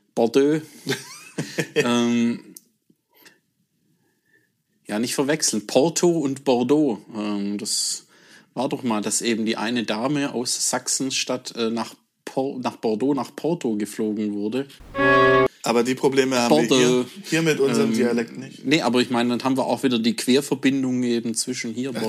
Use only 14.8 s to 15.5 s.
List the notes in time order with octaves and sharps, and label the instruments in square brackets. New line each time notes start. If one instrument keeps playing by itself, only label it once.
[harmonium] C3 [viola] C#4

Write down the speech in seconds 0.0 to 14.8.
Bordeaux. ähm, ja, nicht verwechseln, Porto und Bordeaux. Ähm, das war doch mal, dass eben die eine Dame aus Sachsenstadt äh, nach, Por nach Bordeaux, nach Porto geflogen wurde.